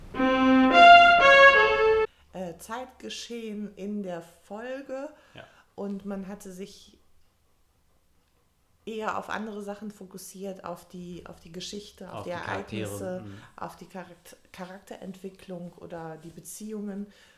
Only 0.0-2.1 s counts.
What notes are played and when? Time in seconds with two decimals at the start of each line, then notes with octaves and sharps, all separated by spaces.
0.16 C4
0.73 F5
1.22 C#5
1.57 A4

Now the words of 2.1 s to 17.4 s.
äh, Zeitgeschehen in der Folge Ja. Und man hatte sich eher auf andere Sachen fokussiert, auf die, auf die Geschichte, auf, Auf die, die Ereignisse, mhm. auf die Charakter Charakterentwicklung oder die Beziehungen.